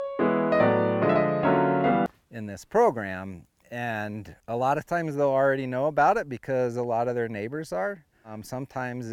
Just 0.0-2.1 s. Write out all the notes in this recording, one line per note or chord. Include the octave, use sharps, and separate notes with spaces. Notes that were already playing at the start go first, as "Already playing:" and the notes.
Already playing: C#5
E3 G#3 B3 E4
D#5
A2 F#3 B3 D5
D3 F3 G#3 D#5
E5
D#5
D3 F#3 A#3 C#4 F4 E5
E3 G3 B3 F5